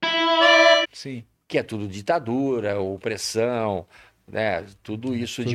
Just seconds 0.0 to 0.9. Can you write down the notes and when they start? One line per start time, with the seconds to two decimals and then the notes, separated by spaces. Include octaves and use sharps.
0.03 E4
0.41 D5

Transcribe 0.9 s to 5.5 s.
Sim. que é tudo ditadura, opressão, né? Tudo isso de